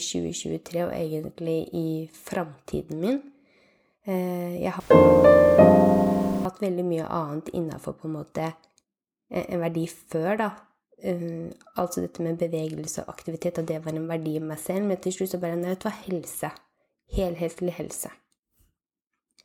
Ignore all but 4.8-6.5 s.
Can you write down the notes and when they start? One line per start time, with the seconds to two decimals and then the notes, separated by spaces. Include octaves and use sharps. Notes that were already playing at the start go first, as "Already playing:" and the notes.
4.90 F2 D#3 A#3 D4 C5
5.24 D5
5.58 G2 F3 G#3 C4 D#5